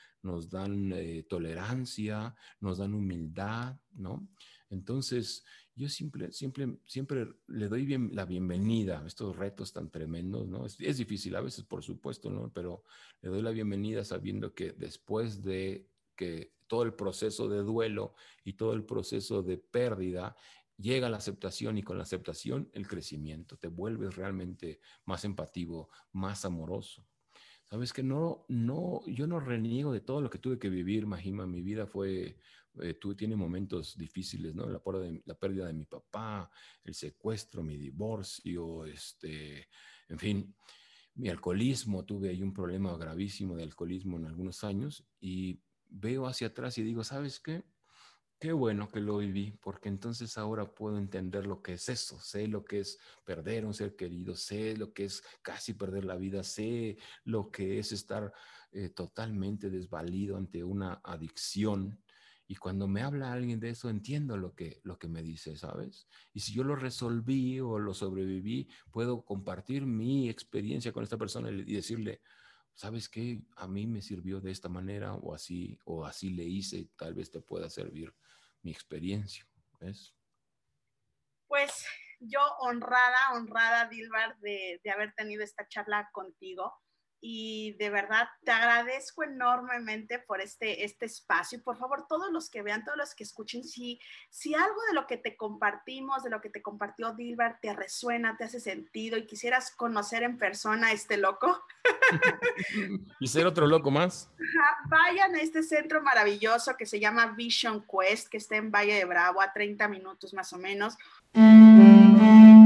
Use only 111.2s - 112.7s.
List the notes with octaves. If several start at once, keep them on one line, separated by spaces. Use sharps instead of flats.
A3
G3
A3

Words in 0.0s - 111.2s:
nos dan eh, tolerancia, nos dan humildad, ¿no? Entonces, yo siempre, siempre, siempre le doy bien, la bienvenida a estos retos tan tremendos, ¿no? Es, es, difícil a veces, por supuesto, ¿no? Pero le doy la bienvenida sabiendo que después de que todo el proceso de duelo y todo el proceso de pérdida llega la aceptación y con la aceptación el crecimiento, te vuelves realmente más empativo, más amoroso. Sabes que no, no, yo no reniego de todo lo que tuve que vivir, Majima. Mi vida fue, eh, tuve, tiene momentos difíciles, ¿no? La, de, la pérdida de mi papá, el secuestro, mi divorcio, este, en fin, mi alcoholismo. Tuve ahí un problema gravísimo de alcoholismo en algunos años y veo hacia atrás y digo, ¿sabes qué? Qué bueno que lo viví, porque entonces ahora puedo entender lo que es eso, sé lo que es perder un ser querido, sé lo que es casi perder la vida, sé lo que es estar eh, totalmente desvalido ante una adicción. Y cuando me habla alguien de eso, entiendo lo que, lo que me dice, ¿sabes? Y si yo lo resolví o lo sobreviví, puedo compartir mi experiencia con esta persona y decirle, ¿sabes qué? A mí me sirvió de esta manera o así, o así le hice, tal vez te pueda servir mi experiencia. Pues yo honrada, honrada, Dilbar, de haber tenido esta charla contigo y de verdad te agradezco enormemente por este, este espacio. Por favor, todos los que vean, todos los que escuchen, si, si algo de lo que te compartimos, de lo que te compartió Dilbar, te resuena, te hace sentido y quisieras conocer en persona a este loco. y ser otro loco más. Vayan a este centro maravilloso que se llama Vision Quest, que está en Valle de Bravo, a 30 minutos más o menos